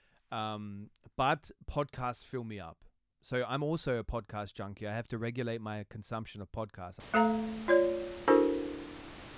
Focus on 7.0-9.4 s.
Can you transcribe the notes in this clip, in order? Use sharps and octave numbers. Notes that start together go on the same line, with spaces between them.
A3 A4 F5 A#5
F4 C#5 D5
D4 E4 F#4 A4 A#4 C5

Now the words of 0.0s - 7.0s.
Um, but podcasts fill me up. So I'm also a podcast junkie. I have to regulate my consumption of podcasts.